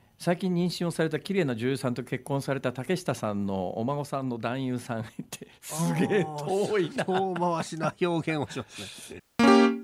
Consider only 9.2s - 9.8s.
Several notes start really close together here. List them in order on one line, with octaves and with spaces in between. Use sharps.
A#3 C#4 G4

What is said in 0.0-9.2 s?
最近妊娠をされた綺麗な女優さんと結婚された竹下さんのお孫さんの男優さんってすげえ遠いな。遠回しな表現をしますね。